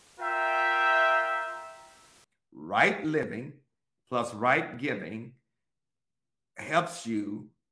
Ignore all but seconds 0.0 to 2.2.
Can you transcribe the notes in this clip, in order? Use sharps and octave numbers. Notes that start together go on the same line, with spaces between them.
F4 A#4 E5 G5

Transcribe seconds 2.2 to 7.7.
Right living plus right giving helps you